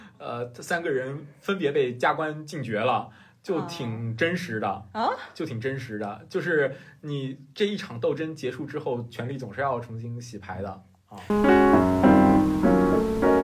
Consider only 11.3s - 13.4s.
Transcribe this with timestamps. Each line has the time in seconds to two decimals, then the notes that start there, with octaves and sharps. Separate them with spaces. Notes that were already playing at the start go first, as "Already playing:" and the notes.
Already playing: G#3
11.44 C#4 F#4
11.73 F#2
12.03 D#3 G3 C4 F4
12.32 D#3
12.63 F#3 A#3 C#4 F4
12.92 A3
13.22 C#4 F#4 A#4 D#5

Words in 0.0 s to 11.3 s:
呃，三个人分别被加官进爵了。就挺真实的啊，就挺真实的，就是你这一场斗争结束之后，权力总是要重新洗牌的啊。